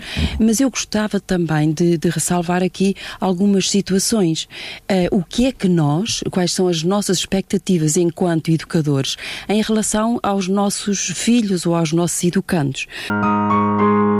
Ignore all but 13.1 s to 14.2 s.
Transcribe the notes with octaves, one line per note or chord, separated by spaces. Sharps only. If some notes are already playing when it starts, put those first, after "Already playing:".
Already playing: G#2 F6
G#2 D#6
G#2 C#6
G#3 C6